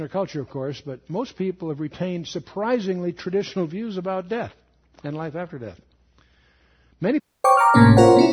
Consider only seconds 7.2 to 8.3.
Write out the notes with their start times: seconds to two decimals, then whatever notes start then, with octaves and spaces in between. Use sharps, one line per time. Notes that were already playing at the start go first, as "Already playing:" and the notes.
7.44 C5 C#5 G5 C#6 D6
7.57 A#5 D6 F6
7.74 G1 A2 C3 A#3 C#4 C#5
7.97 F4 A#4 C5 C#5 F#5
8.17 B3 C#4 E4